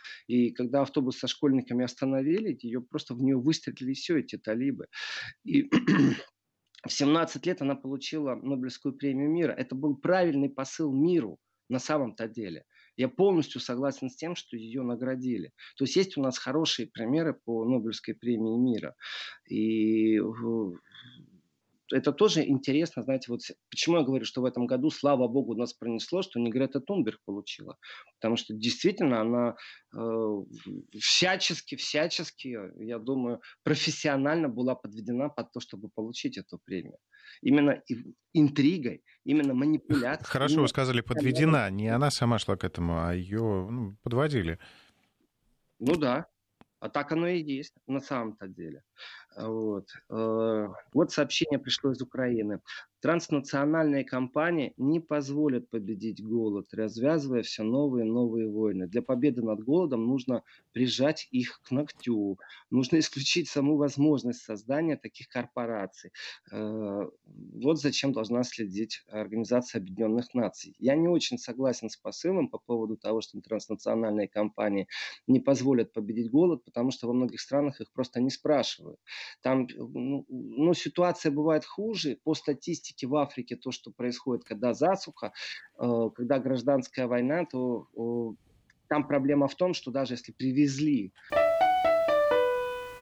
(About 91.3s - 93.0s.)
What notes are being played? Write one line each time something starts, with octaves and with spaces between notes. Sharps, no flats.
D5
E5
F#5
E5
D5
B4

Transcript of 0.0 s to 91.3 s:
И когда автобус со школьниками остановили, ее просто в нее выстрелили все эти талибы. И в 17 лет она получила Нобелевскую премию мира. Это был правильный посыл миру на самом-то деле. Я полностью согласен с тем, что ее наградили. То есть есть у нас хорошие примеры по Нобелевской премии мира. И это тоже интересно, знаете, вот почему я говорю, что в этом году, слава богу, нас пронесло, что не Грета Тунберг получила. Потому что действительно она э, всячески, всячески, я думаю, профессионально была подведена под то, чтобы получить эту премию. Именно интригой, именно манипуляцией. Хорошо, вы сказали подведена. Не она сама шла к этому, а ее ну, подводили. Ну да, а так оно и есть на самом-то деле. Вот. Э, вот сообщение пришло из Украины. Транснациональные компании не позволят победить голод, развязывая все новые и новые войны. Для победы над голодом нужно прижать их к ногтю. Нужно исключить саму возможность создания таких корпораций. Э, вот зачем должна следить Организация Объединенных Наций. Я не очень согласен с посылом по поводу того, что транснациональные компании не позволят победить голод, потому что во многих странах их просто не спрашивают. Там ну, ну, ситуация бывает хуже. По статистике в Африке то, что происходит, когда засуха, э, когда гражданская война, то там проблема в том, что даже если привезли